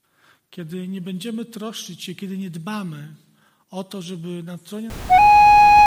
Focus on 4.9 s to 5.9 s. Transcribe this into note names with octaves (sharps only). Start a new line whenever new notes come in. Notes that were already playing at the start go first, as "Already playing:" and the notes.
F#5
G#5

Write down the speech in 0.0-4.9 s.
Kiedy nie będziemy troszczyć się, kiedy nie dbamy o to, żeby na tronie